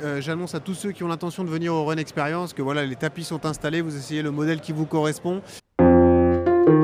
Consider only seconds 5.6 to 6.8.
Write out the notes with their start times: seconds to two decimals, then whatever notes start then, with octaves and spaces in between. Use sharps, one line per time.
5.79 F2
6.46 F4
6.67 D#3